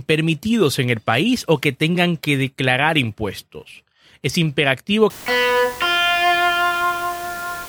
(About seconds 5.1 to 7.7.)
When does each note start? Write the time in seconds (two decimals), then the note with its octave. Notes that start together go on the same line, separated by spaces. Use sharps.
5.28 B3
5.82 F4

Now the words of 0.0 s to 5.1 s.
permitidos en el país o que tengan que declarar impuestos es imperativo